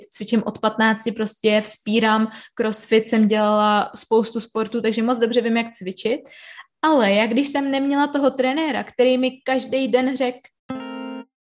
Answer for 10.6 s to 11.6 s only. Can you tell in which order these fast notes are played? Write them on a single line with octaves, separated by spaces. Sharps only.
C4 A3 A#4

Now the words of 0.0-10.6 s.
Cvičím od 15, prostě vzpírám, crossfit jsem dělala spoustu sportů, takže moc dobře vím, jak cvičit. Ale já, když jsem neměla toho trenéra, který mi každý den řekl,